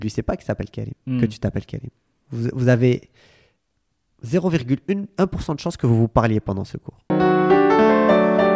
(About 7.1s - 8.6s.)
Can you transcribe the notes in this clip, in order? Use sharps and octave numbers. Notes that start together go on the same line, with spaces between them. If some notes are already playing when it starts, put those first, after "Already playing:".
Already playing: D#3 F#3 C4
F#4
D4 G4
A4
A3
C5
F#3 D5
G4 D5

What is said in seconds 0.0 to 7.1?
Lui, sait pas qu'il s'appelle Karim. Mhm. Que tu t'appelles Karim. Vous, vous avez 0,1% de chance que vous vous parliez pendant ce cours.